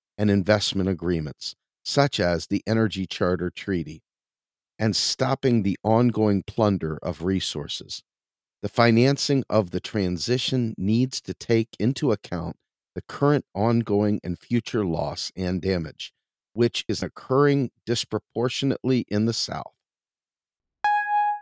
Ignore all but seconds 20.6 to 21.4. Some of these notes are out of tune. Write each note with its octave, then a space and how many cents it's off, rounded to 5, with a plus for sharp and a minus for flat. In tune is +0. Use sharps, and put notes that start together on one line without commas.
G#5 +0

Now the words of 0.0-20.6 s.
and investment agreements, such as the Energy Charter Treaty, and stopping the ongoing plunder of resources. The financing of the transition needs to take into account the current, ongoing, and future loss and damage, which is occurring disproportionately in the South.